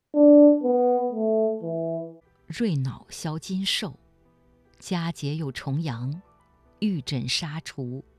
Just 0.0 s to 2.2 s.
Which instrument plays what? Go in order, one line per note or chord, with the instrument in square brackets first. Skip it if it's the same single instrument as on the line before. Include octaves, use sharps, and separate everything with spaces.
[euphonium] D4
B3
A3
E3